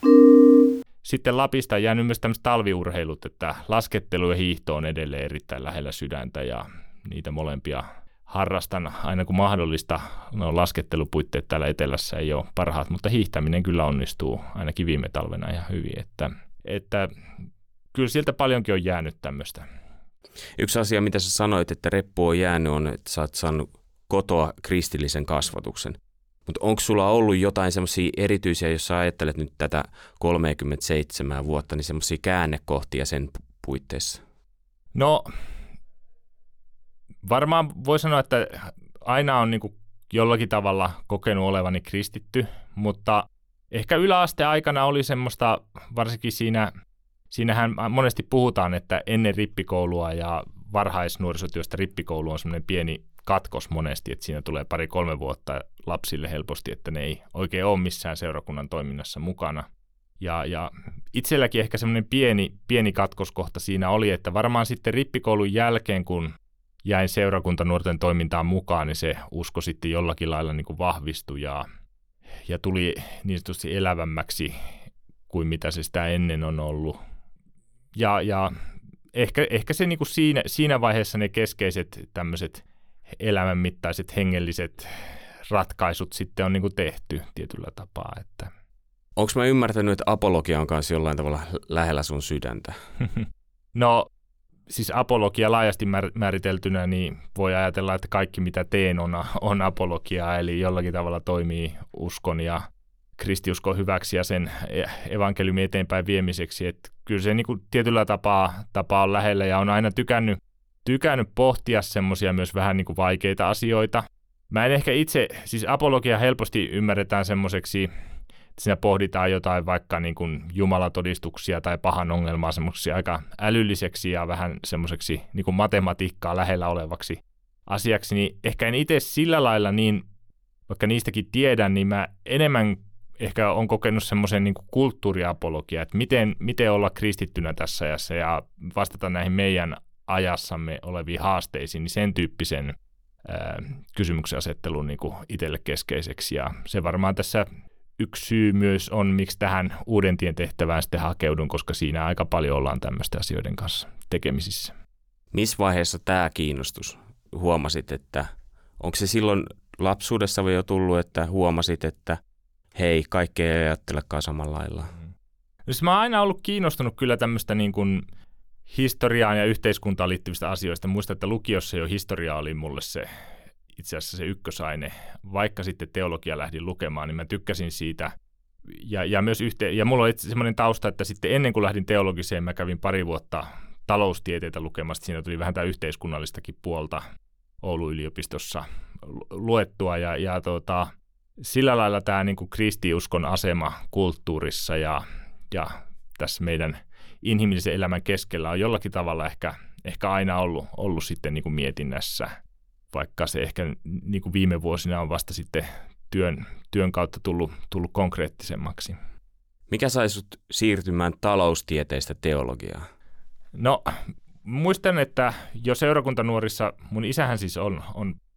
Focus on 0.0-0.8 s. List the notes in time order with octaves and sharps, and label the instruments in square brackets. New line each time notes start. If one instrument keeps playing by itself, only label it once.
[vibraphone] C4 D4 A#4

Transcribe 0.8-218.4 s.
Sitten Lapista on jäänyt myös tämmöiset talviurheilut, että laskettelu ja hiihto on edelleen erittäin lähellä sydäntä ja niitä molempia harrastan aina kun mahdollista. No laskettelupuitteet täällä etelässä ei ole parhaat, mutta hiihtäminen kyllä onnistuu ainakin viime talvena ihan hyvin, että, että kyllä sieltä paljonkin on jäänyt tämmöistä. Yksi asia, mitä sä sanoit, että reppu on jäänyt, on, että sä oot saanut kotoa kristillisen kasvatuksen. Mutta onko sulla ollut jotain semmoisia erityisiä, jos sä ajattelet nyt tätä 37 vuotta, niin semmoisia käännekohtia sen puitteissa? No, varmaan voi sanoa, että aina on niinku jollakin tavalla kokenut olevani kristitty, mutta ehkä yläaste aikana oli semmoista, varsinkin siinä, siinähän monesti puhutaan, että ennen rippikoulua ja varhaisnuorisotyöstä rippikoulu on semmoinen pieni katkos monesti, että siinä tulee pari-kolme vuotta lapsille helposti, että ne ei oikein ole missään seurakunnan toiminnassa mukana. Ja, ja itselläkin ehkä semmoinen pieni, pieni katkoskohta siinä oli, että varmaan sitten rippikoulun jälkeen, kun jäin seurakuntanuorten toimintaan mukaan, niin se usko sitten jollakin lailla niin kuin vahvistui ja, ja tuli niin sanotusti elävämmäksi kuin mitä se sitä ennen on ollut. Ja, ja ehkä, ehkä se niin kuin siinä, siinä vaiheessa ne keskeiset tämmöiset elämänmittaiset hengelliset ratkaisut sitten on niin kuin tehty tietyllä tapaa. Että. Onko mä ymmärtänyt, että apologia on kanssa jollain tavalla lähellä sun sydäntä? no siis apologia laajasti määriteltynä, niin voi ajatella, että kaikki mitä teen on, on apologiaa, eli jollakin tavalla toimii uskon ja kristiuskon hyväksi ja sen evankeliumin eteenpäin viemiseksi. Että kyllä se niin kuin tietyllä tapaa, tapaa on lähellä ja on aina tykännyt, tykännyt pohtia semmoisia myös vähän niin kuin vaikeita asioita. Mä en ehkä itse, siis apologia helposti ymmärretään semmoiseksi siinä pohditaan jotain vaikka niin kuin jumalatodistuksia tai pahan ongelmaa semmoiseksi aika älylliseksi ja vähän semmoiseksi niin kuin matematiikkaa lähellä olevaksi asiaksi, niin ehkä en itse sillä lailla niin, vaikka niistäkin tiedän, niin mä enemmän ehkä on kokenut semmoisen niin kulttuuriapologia, että miten, miten olla kristittynä tässä ajassa ja vastata näihin meidän ajassamme oleviin haasteisiin, niin sen tyyppisen kysymyksen asettelun niin itselle keskeiseksi. Ja se varmaan tässä yksi syy myös on, miksi tähän uuden tien tehtävään sitten hakeudun, koska siinä aika paljon ollaan tämmöisten asioiden kanssa tekemisissä. Missä vaiheessa tämä kiinnostus huomasit, että onko se silloin lapsuudessa jo tullut, että huomasit, että hei, kaikki ei ajattelekaan samalla lailla? Mm. Siis mä oon aina ollut kiinnostunut kyllä tämmöistä niin kuin historiaan ja yhteiskuntaan liittyvistä asioista. Muistan, että lukiossa jo historia oli mulle se itse asiassa se ykkösaine. Vaikka sitten teologia lähdin lukemaan, niin mä tykkäsin siitä. Ja, ja myös yhte, ja mulla oli semmoinen tausta, että sitten ennen kuin lähdin teologiseen, mä kävin pari vuotta taloustieteitä lukemasta. Siinä tuli vähän tämä yhteiskunnallistakin puolta Oulun yliopistossa luettua. Ja, ja tota, sillä lailla tämä niin kuin kristiuskon asema kulttuurissa ja, ja tässä meidän inhimillisen elämän keskellä on jollakin tavalla ehkä, ehkä aina ollut, ollut sitten niin kuin mietinnässä– vaikka se ehkä niin kuin viime vuosina on vasta sitten työn, työn kautta tullut, tullut konkreettisemmaksi. Mikä sai sut siirtymään taloustieteistä teologiaan? No, muistan, että jo seurakuntanuorissa, mun isähän siis on, on